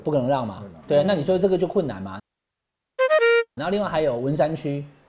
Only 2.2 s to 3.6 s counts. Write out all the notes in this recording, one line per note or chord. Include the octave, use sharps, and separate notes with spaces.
C5
D#5
A#4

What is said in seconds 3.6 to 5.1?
然后另外还有文山区